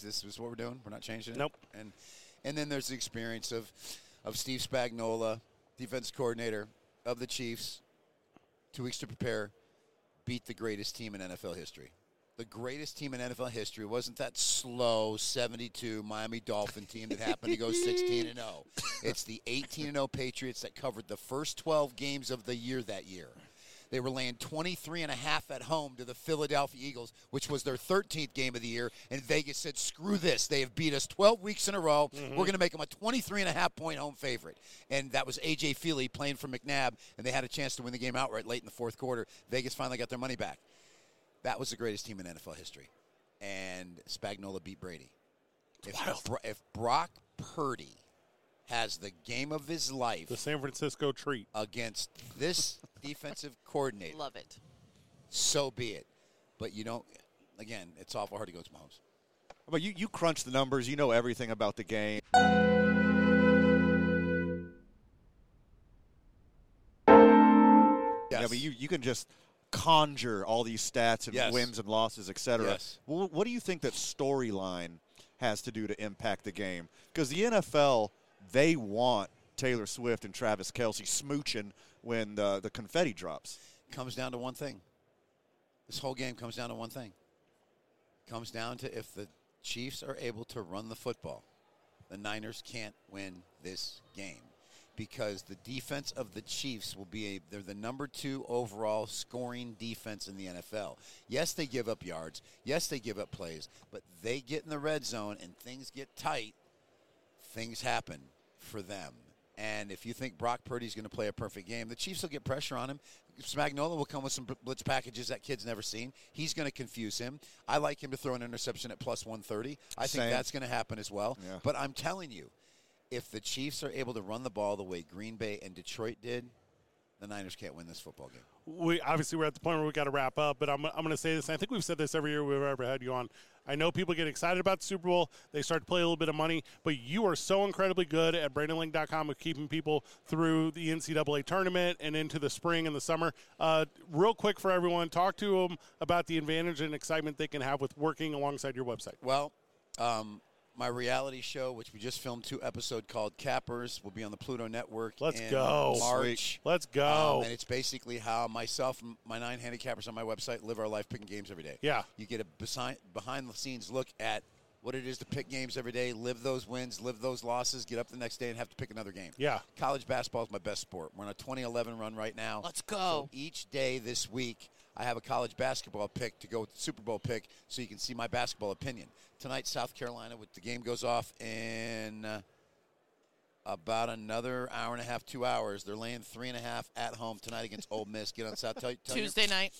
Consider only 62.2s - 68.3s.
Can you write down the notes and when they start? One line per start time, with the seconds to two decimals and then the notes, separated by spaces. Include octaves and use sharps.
62.34 F2 G#3 C4 B4 F#5
67.08 A3 C4 D4 A4 A#4 C5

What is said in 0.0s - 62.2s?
This is what we're doing. We're not changing it. Nope. And and then there's the experience of of Steve Spagnuolo, defense coordinator of the Chiefs. Two weeks to prepare, beat the greatest team in NFL history. The greatest team in NFL history wasn't that slow 72 Miami Dolphin team that happened to go 16 and 0. It's the 18 and 0 Patriots that covered the first 12 games of the year that year. They were laying 23 and a half at home to the Philadelphia Eagles, which was their 13th game of the year. And Vegas said, screw this. They have beat us 12 weeks in a row. Mm-hmm. We're going to make them a 23 and a half point home favorite. And that was A.J. Feeley playing for McNabb, and they had a chance to win the game outright late in the fourth quarter. Vegas finally got their money back. That was the greatest team in NFL history. And Spagnuolo beat Brady. If, if Brock Purdy has the game of his life The San Francisco treat. against this defensive coordinator, Love it. so be it. But you don't. Again, it's awful hard to go to Mahomes. But you, you crunch the numbers. You know everything about the game.